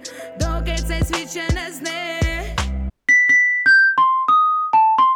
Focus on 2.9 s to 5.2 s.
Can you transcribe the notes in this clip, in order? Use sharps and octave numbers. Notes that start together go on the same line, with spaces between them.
B6
B6
G6
C6
D#6
A5
C6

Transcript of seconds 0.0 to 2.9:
доки цей світ ще не зник,